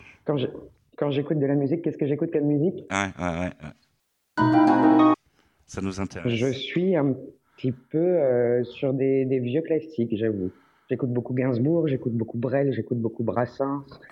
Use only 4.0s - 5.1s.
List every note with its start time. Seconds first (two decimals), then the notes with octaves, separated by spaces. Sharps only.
4.37 B2 A3 D#4 B5 F#6
4.52 E4 F5 G5
4.67 C4 F#4 G#5 A#5
4.83 D#4 A#4 E5
4.99 D#5 C#6 D#6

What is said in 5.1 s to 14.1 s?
Ça nous intéresse. Je suis un petit peu euh, sur des, des vieux classiques, j'avoue. J'écoute beaucoup Gainsbourg, j'écoute beaucoup Brel, j'écoute beaucoup Brassens.